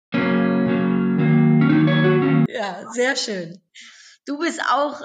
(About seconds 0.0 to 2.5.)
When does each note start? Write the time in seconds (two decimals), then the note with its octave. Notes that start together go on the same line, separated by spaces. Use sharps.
0.14 C#3 F#3 A#3 C#4
0.66 C#3 F#3 A#3
1.18 D#3 F#3 A#3
1.61 C#4
1.69 D#3 F#3 A#3 D#4
1.87 C#5
2.04 F#4
2.21 D#3 F#3 A#3 C#4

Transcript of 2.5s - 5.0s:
Ja, sehr schön. Du bist auch äh,